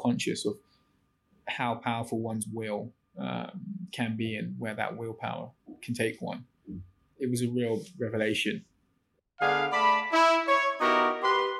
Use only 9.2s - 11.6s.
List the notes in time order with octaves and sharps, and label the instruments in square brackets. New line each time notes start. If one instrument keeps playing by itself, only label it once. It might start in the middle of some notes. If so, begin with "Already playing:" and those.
[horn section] D3 B3 D4 G#4 F5
A3 D5 A5 B5
E4
C#5
B3 D#4 E4 F#4 G4 A#4
G4 B4 C6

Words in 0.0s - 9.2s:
conscious of how powerful one's will um, can be and where that willpower can take one. It was a real revelation.